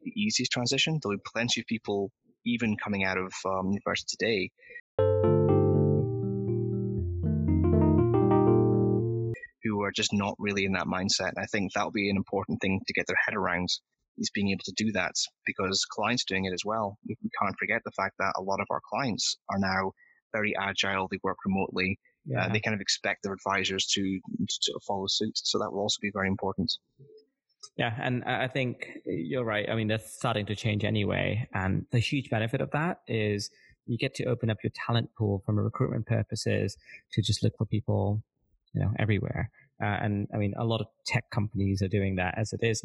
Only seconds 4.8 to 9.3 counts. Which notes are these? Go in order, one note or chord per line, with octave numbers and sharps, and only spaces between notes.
G2 A4 C5
D3 A3 F4 A4
G2 D#4 G4
D3 A3
A#2
G3
A#2 F4
G3
F2
D#3 A3
F2 D#4
F4
D#3 A3
D#4
A#2 F4
D#4 G4
G3
D#4 G4
A#2 F4 A4
G3
A#2